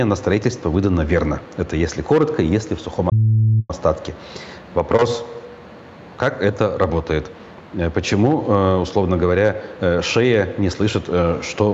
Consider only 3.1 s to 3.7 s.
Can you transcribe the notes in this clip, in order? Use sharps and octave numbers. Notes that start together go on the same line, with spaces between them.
A2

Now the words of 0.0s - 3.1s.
на строительство выдано верно. Это если коротко, если в сухом